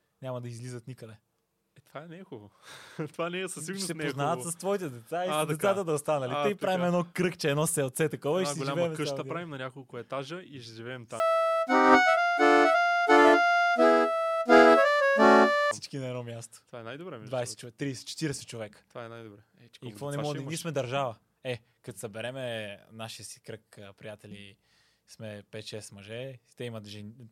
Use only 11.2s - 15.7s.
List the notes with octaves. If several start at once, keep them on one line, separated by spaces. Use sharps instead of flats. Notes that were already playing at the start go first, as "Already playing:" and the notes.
Already playing: E5
C4 D#4 G4 F#5
F#5
E5
F5
D4 F4 A4 F#5
E5
F5
D4 F4 A4 F#5
F5
E5
F5
B3 E4 G#4 E5
B3 E4 G#4 F5
E5
C#5
D5
C#5
A3 C#4 F#4 D5